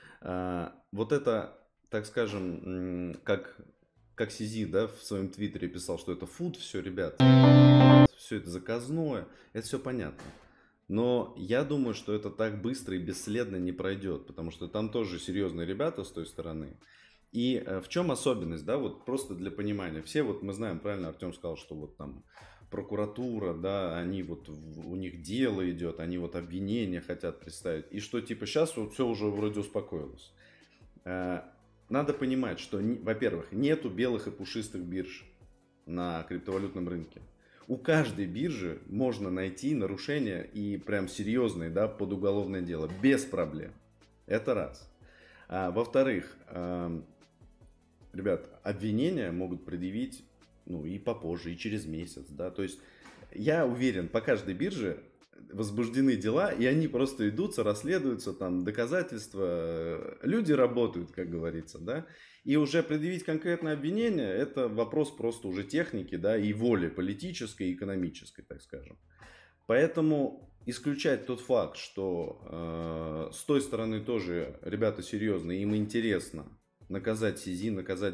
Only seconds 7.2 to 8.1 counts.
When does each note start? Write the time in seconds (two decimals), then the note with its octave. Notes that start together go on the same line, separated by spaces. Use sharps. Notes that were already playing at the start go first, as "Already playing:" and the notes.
Already playing: C3 B3 C4
7.43 D4
7.80 C4
7.90 D4